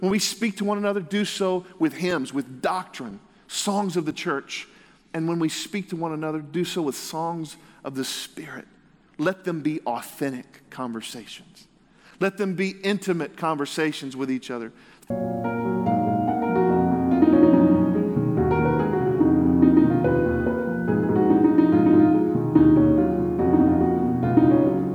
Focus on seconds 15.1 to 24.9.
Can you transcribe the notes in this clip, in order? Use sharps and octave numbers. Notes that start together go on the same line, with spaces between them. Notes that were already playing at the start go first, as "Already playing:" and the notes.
Already playing: A#2 F#3 A#3 C#5 F5
A#2
A#3 A#4
F#3
G#2 F5
G#2
A#3 F#5
A#4
F3
F#4
F2 F#4
F2
A#3 F4
D#4
F3 C#4
D#4
F#2 D#4
F#2
G#3
D#3
D#2 F#4
A#4
D#2
B4
G#3 G#4
F#4
C#3
F#4
F2 D#4
F2
A#3 D#4
D#4
D#3
F4
D#2 B4
D#2
A#3 B4
F3
G#2 G#4
G#4
G#2
F#4
G#3 D#4
D#4
F3
D#4
G#2 F4
D#4
G#2
F4
G#3
D#3
D#2 D#4
D#2 C#4
F#3 F4
C#3
F2 F#4
D#4
F2
F4
A#3 F#4
B2
C#2 F4
D#4
C#2
C#4
F#3 F4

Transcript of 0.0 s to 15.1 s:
When we speak to one another, do so with hymns, with doctrine, songs of the church. And when we speak to one another, do so with songs of the Spirit. Let them be authentic conversations. Let them be intimate conversations with each other.